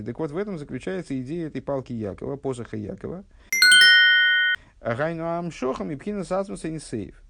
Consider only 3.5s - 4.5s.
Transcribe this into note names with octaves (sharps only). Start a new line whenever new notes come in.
C7
F#6
G7
A#6